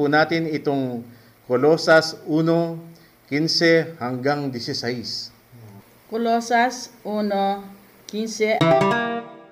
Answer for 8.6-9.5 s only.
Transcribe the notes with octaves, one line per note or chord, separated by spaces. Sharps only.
E3
G4
G3
A#3